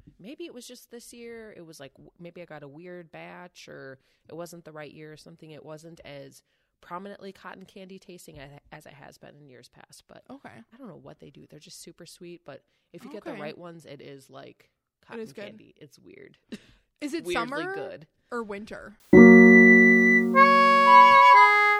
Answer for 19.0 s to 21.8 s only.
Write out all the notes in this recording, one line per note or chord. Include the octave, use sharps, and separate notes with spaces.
F#3 A#3 B6
C#5
B5
G#4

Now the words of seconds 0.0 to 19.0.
maybe it was just this year, it was like maybe I got a weird batch, or it wasn't the right year or something. It wasn't as prominently cotton candy tasting as it has been in years past. But Okay. I don't know what they do. They're just super sweet. But if you get the right ones, it is like cotton is good. candy. It's weird. Is it Weirdly summer good. or winter?